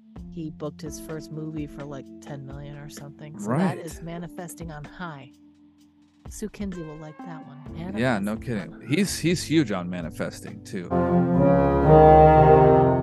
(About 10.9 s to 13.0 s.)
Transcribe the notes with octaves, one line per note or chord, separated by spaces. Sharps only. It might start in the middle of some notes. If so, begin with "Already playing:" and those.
Already playing: F2 C3 F3
C#2 C#3
D#3
F2 C3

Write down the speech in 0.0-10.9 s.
he booked his first movie for like 10 million or something. So Right. is manifesting on high. Sue Kinsey will like that one. Yeah, no Manifesting on kidding. He's he's huge on manifesting too.